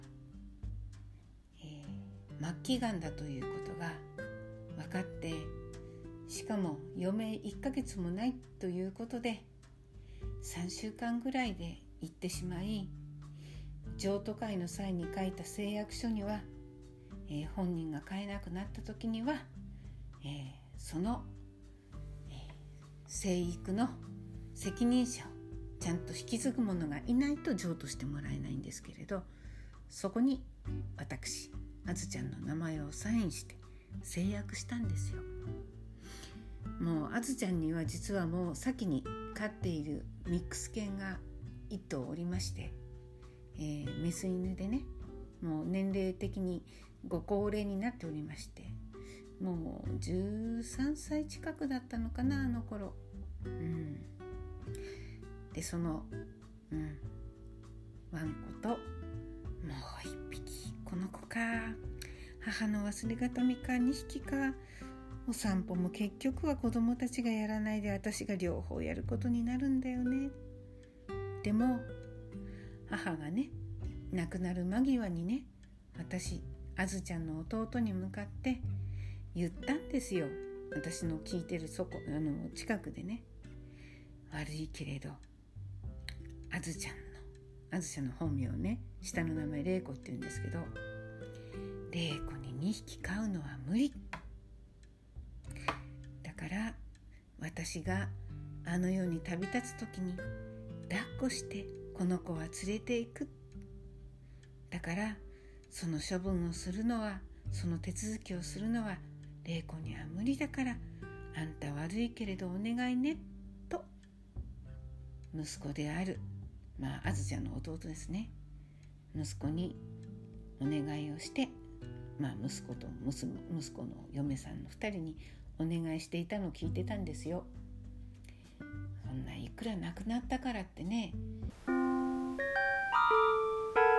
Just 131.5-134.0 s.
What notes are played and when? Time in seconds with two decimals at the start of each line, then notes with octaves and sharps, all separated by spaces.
131.68 C4 F4
132.39 C#5 A#6
132.56 G5 G6
132.92 A#5 B5 D6 D#6 F6
133.11 A4 D6
133.76 A4 A#4 F#5 A5 B5 G#6